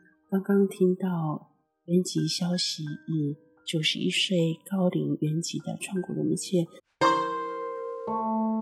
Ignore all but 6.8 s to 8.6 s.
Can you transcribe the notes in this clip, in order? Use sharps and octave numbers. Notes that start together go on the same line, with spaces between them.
E4 A#4 C5 C6 C#6
A3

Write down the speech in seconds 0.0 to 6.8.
刚刚听到圆寂消息，以九十一岁高龄原籍的创古仁波切